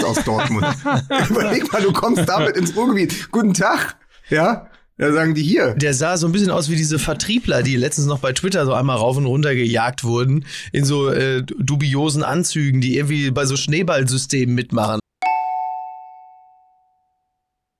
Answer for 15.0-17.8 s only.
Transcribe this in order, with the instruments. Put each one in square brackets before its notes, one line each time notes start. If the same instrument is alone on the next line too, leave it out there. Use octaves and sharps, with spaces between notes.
[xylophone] F#5 A5